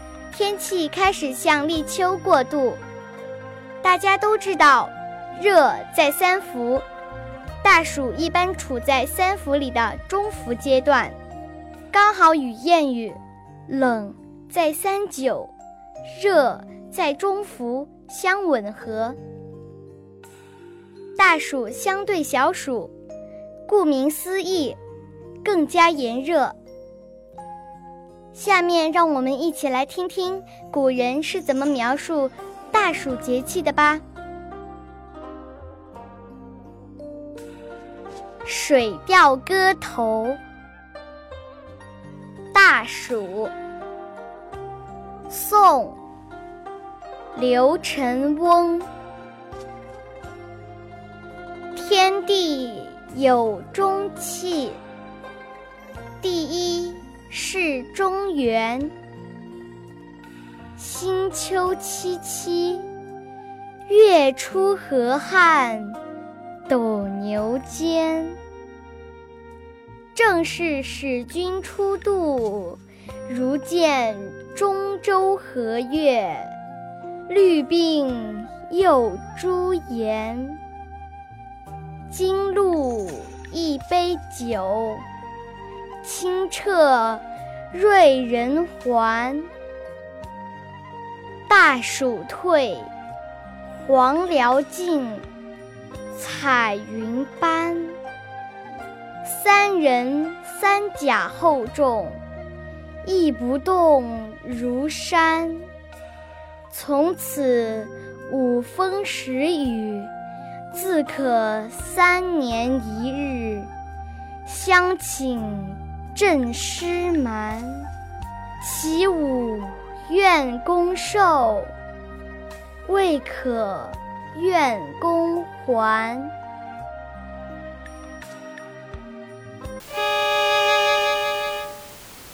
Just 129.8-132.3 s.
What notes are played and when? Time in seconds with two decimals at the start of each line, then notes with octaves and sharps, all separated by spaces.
129.91 G#4 D5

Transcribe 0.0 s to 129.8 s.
天气开始向立秋过渡。大家都知道。热在三伏，大暑一般处在三伏里的中伏阶段，刚好与谚语“冷在三九，热在中伏”相吻合。大暑相对小暑，顾名思义，更加炎热。下面让我们一起来听听古人是怎么描述大暑节气的吧。《水调歌头·大暑》宋·刘辰翁。天地有中气，第一是中原。星秋凄凄，月出河汉。斗牛间。正是使君初度，如见中州河月，绿鬓又朱颜。金露一杯酒，清澈瑞人寰。大暑退，黄辽尽，彩云斑。三人三甲厚重，义不动如山。从此五风十雨，自可三年一日，相请振师蛮。起舞。愿公寿，未可愿公还。